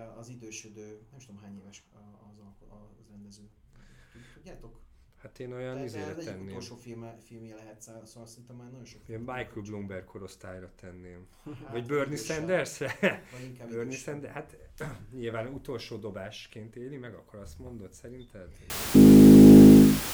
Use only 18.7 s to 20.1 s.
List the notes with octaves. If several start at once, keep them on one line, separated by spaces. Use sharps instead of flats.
G#1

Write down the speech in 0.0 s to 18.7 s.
az idősödő, nem tudom hány éves az, az rendező. Tudjátok? Hát én olyan izére tenném. Ez egy utolsó film, filmje lehet, szóval szerintem már nagyon sok Ilyen Michael Bloomberg korosztályra tenném. Hát, Vagy Bernie Sandersre? Vagy inkább Bernie Sanders, hát nyilván utolsó dobásként éli meg, akkor azt mondod szerinted?